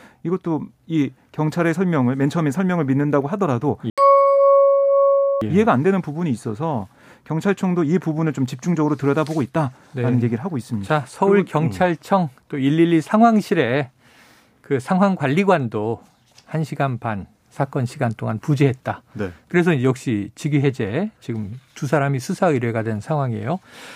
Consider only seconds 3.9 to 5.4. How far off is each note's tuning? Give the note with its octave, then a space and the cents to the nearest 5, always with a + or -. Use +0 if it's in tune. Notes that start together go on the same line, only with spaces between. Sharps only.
C#5 +0 C#6 +0